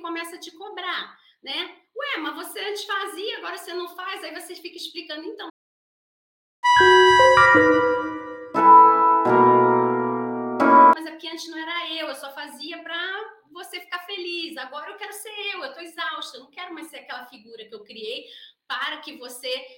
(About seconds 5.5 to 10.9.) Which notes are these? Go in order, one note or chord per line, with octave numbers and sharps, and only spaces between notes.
B5
F#4 G6 G#6
C5
D6 F6 A#6
D#4 B4
E4 A4 B4 G#5
B2 A#3 A#4
A#3 C#4 D#4 E4